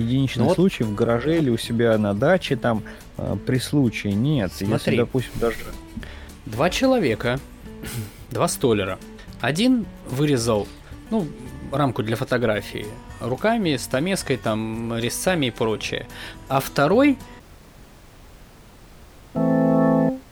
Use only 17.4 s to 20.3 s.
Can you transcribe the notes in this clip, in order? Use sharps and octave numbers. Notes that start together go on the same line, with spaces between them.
E3 A3 C4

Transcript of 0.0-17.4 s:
единичный Ну вот- случай в гараже или у себя на даче, там, э, при случае. Нет, Смотри. если, допустим, даже... Два человека, два столера. Один вырезал, ну, рамку для фотографии руками, стамеской, там, резцами и прочее. А второй